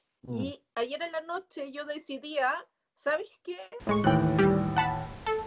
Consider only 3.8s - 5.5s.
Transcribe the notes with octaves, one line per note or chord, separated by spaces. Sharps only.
A2 G#3 C#6
D#2 A2 E3 G5 F#6
G3 G4
F#5 A5 B5
A4